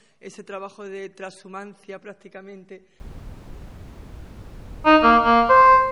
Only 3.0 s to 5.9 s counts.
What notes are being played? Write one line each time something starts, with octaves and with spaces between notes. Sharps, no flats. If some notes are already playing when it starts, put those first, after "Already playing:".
D#4
A#3
A#3
C5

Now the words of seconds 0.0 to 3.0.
ese trabajo de transhumancia prácticamente